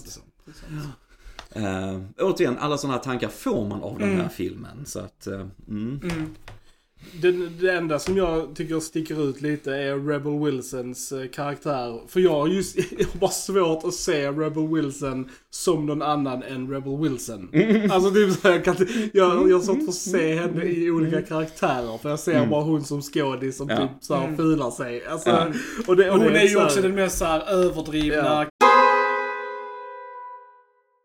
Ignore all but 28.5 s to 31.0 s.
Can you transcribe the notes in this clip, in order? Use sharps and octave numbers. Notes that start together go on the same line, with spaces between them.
G#4 B4 C5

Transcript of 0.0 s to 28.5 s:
det som. Det är sant. Uh, återigen, alla sådana här tankar får man av den Mm. här filmen. Så att, eh, mm. Mm. Det, det enda som jag tycker sticker ut lite är Rebel Wilsons eh, karaktär. För jag har just jag har bara svårt att se Rebel Wilson som någon annan än Rebel Wilson. Alltså typ så här, jag, kan, jag, jag har svårt för att se henne i olika karaktärer. För jag ser bara hon som skådis som Ja. typ så här Mm. filar sig. Alltså, Ja. och det, och hon det är ju här- också den mest så överdrivna Ja.